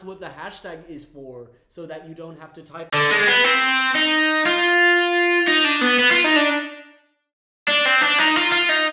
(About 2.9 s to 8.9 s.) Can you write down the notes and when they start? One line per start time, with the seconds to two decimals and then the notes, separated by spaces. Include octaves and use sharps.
2.94 D3
3.10 G#3
3.27 B3
3.44 C4
3.95 D#4
4.46 F4
5.47 D#4
5.64 D4
5.81 B3
5.99 B3
6.11 F4
6.24 D#4
6.36 D4
7.68 D4
7.85 C4
8.01 D4
8.18 D#4
8.36 F4
8.52 F4
8.69 D#4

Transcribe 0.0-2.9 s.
what the hashtag is for, so that you don't have to type